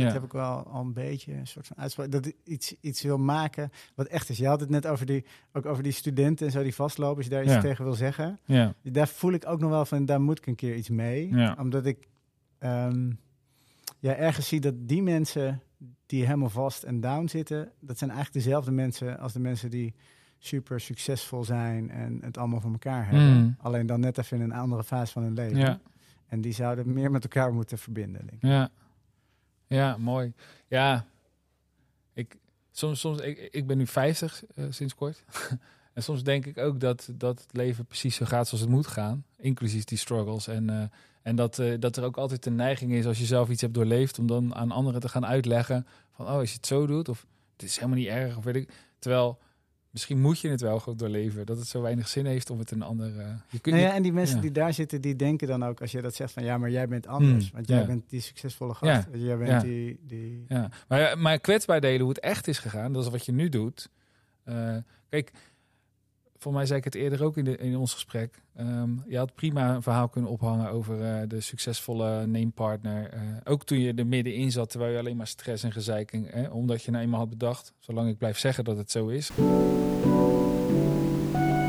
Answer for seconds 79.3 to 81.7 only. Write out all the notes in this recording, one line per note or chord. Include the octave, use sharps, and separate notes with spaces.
C#3 F#3 B3 D4 A4
C#3 F#3 B3 D4 B4
D3 G3 C#4 E4
D3 G3 C#4 E4 F#5
F#5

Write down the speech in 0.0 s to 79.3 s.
dat heb ik wel al een beetje een soort van uitspraak. Dat ik iets, iets wil maken wat echt is. Je had het net over die, ook over die studenten en zo die vastlopen. Als je daar iets tegen wil zeggen, Ja. daar voel ik ook nog wel van, daar moet ik een keer iets mee. Omdat ik ehm, ja, ergens zie dat die mensen die helemaal vast en down zitten, dat zijn eigenlijk dezelfde mensen als de mensen die super succesvol zijn en het allemaal voor elkaar hebben. Mm. Alleen dan net even in een andere fase van hun leven. Ja. En die zouden meer met elkaar moeten verbinden, denk ik. Ja. Ja, mooi. Ja. Ik, soms, soms, ik, ik ben nu 50 eh, sinds kort. en soms denk ik ook dat, dat het leven precies zo gaat zoals het moet gaan. Inclusief die struggles. En, eh, en dat, eh, dat er ook altijd de neiging is als je zelf iets hebt doorleefd... om dan aan anderen te gaan uitleggen van... oh, als je het zo doet of het is helemaal niet erg. Of weet ik. Terwijl misschien moet je het wel gewoon doorleven. Dat het zo weinig zin heeft om het een ander... eh, je kunt Nou ja, en die mensen ja. die daar zitten, die denken dan ook, als je dat zegt van ja, maar jij bent anders. Mm, want jij ja. bent die succesvolle gast. Ja, Jij bent die, die... Ja, maar, maar kwetsbaar delen hoe het echt is gegaan, dat is wat je nu doet. Kijk, voor mij zei ik het eerder ook in, in ons gesprek. Ehm, je had prima een verhaal kunnen ophangen over eh, de succesvolle namepartner. Eh, ook toen je er middenin zat, terwijl je alleen maar stress en gezeiking. Hè, omdat je nou eenmaal had bedacht, zolang ik blijf zeggen dat het zo is,